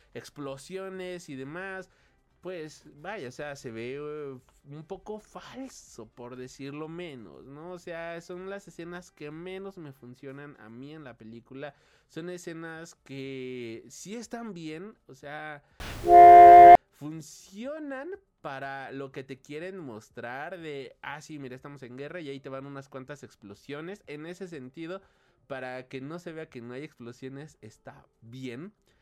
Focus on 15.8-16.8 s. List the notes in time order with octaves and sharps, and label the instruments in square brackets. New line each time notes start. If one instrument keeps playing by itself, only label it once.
[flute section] F4 G#4 C5 F5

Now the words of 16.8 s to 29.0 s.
funcionan para lo que te quieren mostrar de, ah, sí, mira, estamos en guerra y ahí te van unas cuantas explosiones. En ese sentido, para que no se vea que no hay explosiones, está bien